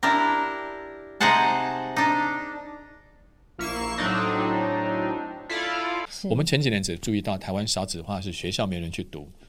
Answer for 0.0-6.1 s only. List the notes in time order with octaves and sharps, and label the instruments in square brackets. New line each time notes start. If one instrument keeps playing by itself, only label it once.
[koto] D4 E4 G4 A#4
C3 D#4 G#4 C5 F#5 A5
D4 D#4
[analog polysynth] A#1 A#3 E4 C#6 C7 E7
A2 F#3 C4 D4 D#4
E4 F4 A4 D5 F5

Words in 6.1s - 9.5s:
我们前几年只注意到台湾少子化是学校没人去读，